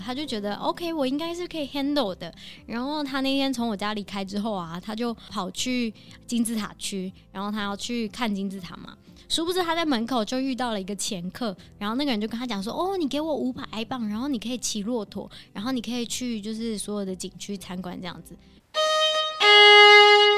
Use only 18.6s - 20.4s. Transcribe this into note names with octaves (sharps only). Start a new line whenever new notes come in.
D#5
G#4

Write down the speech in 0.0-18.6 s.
他就觉得 OK，我应该是可以 handle 的。然后他那天从我家离开之后啊，他就跑去金字塔区，然后他要去看金字塔嘛。殊不知他在门口就遇到了一个前客，然后那个人就跟他讲说：“哦，你给我五百埃镑，然后你可以骑骆驼，然后你可以去就是所有的景区参观这样子。”